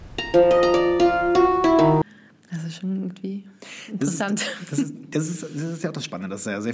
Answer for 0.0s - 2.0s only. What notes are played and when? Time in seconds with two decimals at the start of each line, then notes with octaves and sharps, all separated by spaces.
0.18 A#5
0.34 F3
0.51 D#5
0.63 A#5
0.74 D5
1.00 F4
1.35 F#4
1.64 E4
1.79 D#3